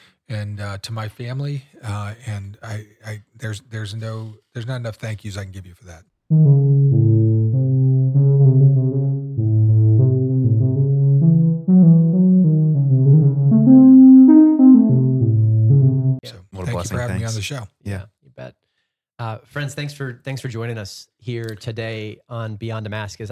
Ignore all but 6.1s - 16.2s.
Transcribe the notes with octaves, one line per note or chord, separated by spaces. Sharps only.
D#3
C#3
A2
C3
C#3
C#3
C3
C#3
C3
C#3
A2
A2
C3
C3
A2
C3
C#3
E3
F#3
E3
F#3
D#3
C#3
C3
C#3
D#3
C#3
C#3
A3
C4
D#4
C4
A3
C3
A2
C#3
C3
C3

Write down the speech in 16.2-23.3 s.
So What thank you for having me on the show. Yeah. you bet. Uh, friends, thanks for thanks for joining us here today on Beyond Damascus.